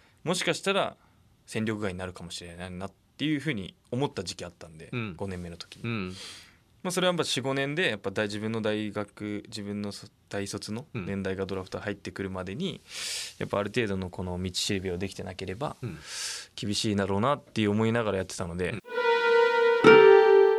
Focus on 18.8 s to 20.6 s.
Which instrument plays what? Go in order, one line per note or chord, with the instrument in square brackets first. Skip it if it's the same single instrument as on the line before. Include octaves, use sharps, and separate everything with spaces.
[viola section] A#4 B4
[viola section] G4 [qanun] A4 A#4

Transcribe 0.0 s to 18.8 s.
もしかしたら戦力外になるかもしれないなっていうふうに思った時期あったんで、うん。5年目の時に、うん まあ、それはやっぱ45年でやっぱ大自分の大学自分のそ大卒のうん。年代がドラフト入ってくるまでにやっぱある程度のこの道しるべをできてなければうん。厳しいだろうなっていう思いながらやってたので、うん。